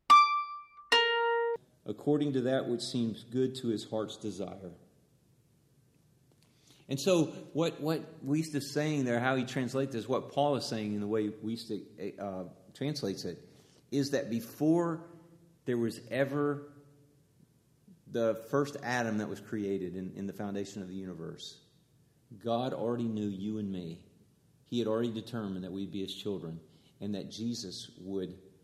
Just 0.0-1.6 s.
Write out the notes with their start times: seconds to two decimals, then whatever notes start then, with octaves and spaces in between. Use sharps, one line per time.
0.10 D6
0.92 A#4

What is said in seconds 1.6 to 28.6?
according to that which seems good to his heart's desire. And so, what, what Wuest is saying there, how he translates this, what Paul is saying in the way Wuest uh, translates it, is that before there was ever the first Adam that was created in, in the foundation of the universe, God already knew you and me. He had already determined that we'd be his children and that Jesus would